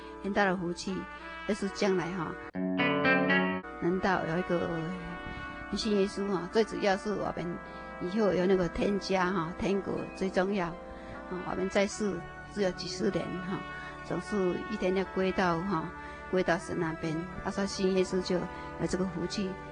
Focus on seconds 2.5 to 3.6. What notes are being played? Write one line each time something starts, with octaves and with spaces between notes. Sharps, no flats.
F#2
D3 B3
F#2 C4
F#3 C#4